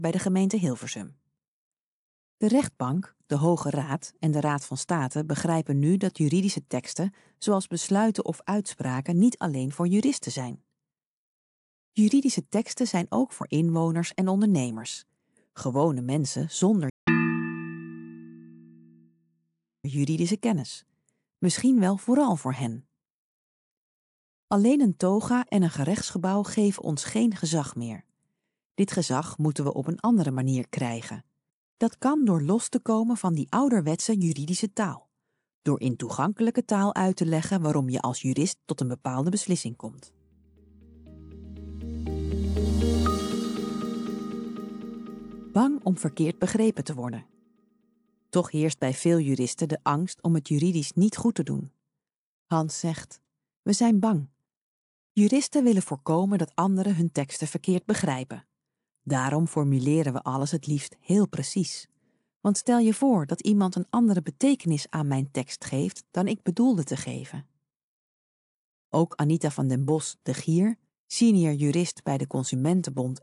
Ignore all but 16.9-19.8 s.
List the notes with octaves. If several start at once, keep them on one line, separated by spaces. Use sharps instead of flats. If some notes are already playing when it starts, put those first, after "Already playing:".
E3 A#3 E4 A6 A#6 E7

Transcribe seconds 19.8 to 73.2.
juridische kennis, misschien wel vooral voor hen. Alleen een toga en een gerechtsgebouw geven ons geen gezag meer. Dit gezag moeten we op een andere manier krijgen. Dat kan door los te komen van die ouderwetse juridische taal. Door in toegankelijke taal uit te leggen waarom je als jurist tot een bepaalde beslissing komt. Bang om verkeerd begrepen te worden. Toch heerst bij veel juristen de angst om het juridisch niet goed te doen. Hans zegt: We zijn bang. Juristen willen voorkomen dat anderen hun teksten verkeerd begrijpen. Daarom formuleren we alles het liefst heel precies. Want stel je voor dat iemand een andere betekenis aan mijn tekst geeft dan ik bedoelde te geven. Ook Anita van den Bos de Gier, senior jurist bij de Consumentenbond